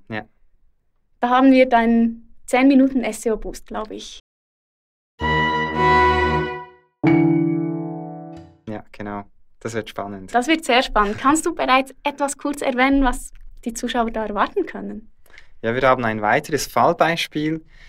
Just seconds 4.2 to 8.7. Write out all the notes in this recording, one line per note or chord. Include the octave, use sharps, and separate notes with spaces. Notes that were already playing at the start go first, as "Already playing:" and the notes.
D#2 A#4 B5
F#4 B4 B5
D3 E3 C#7